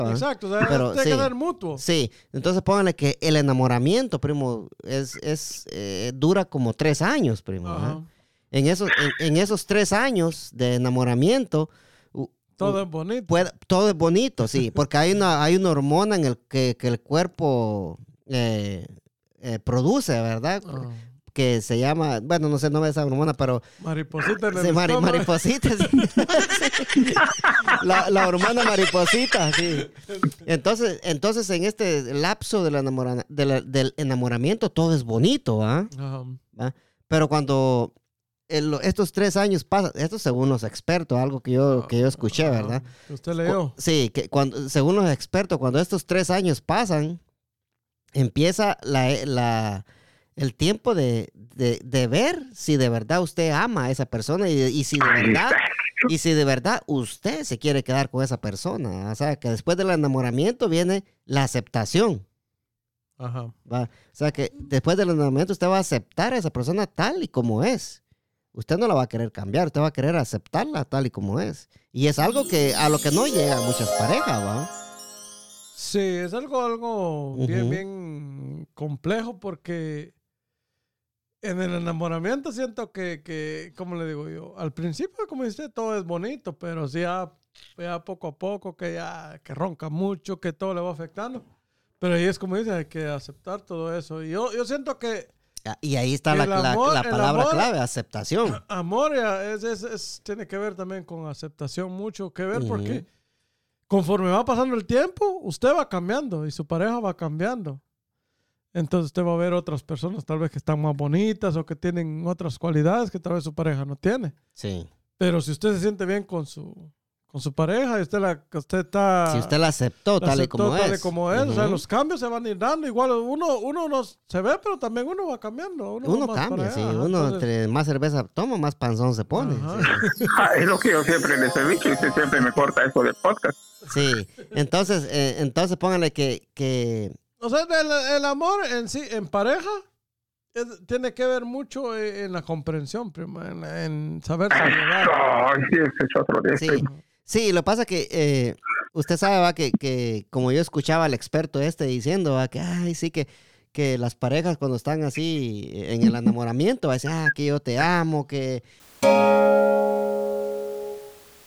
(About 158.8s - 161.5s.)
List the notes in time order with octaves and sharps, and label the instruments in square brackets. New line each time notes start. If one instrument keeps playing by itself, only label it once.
[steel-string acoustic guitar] G#3 C#4 A#4 C#5 D#5 F5